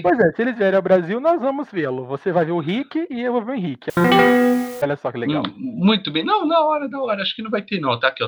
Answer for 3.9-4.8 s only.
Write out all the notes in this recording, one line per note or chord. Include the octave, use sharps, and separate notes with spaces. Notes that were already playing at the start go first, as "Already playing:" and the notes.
F3
B3
G4
B3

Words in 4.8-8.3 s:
Olha só que legal. Hum, muito bem. Não, na hora, na hora. Acho que não vai ter, não. Tá aqui, ó.